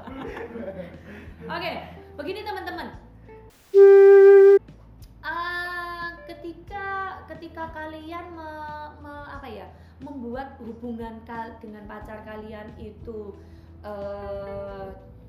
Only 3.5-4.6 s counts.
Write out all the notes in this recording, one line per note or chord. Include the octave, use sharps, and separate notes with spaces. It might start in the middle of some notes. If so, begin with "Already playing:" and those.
G4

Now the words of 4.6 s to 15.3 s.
Eh, ketika ketika kalian me- me- apa ya membuat hubungan kal- dengan pacar kalian itu eh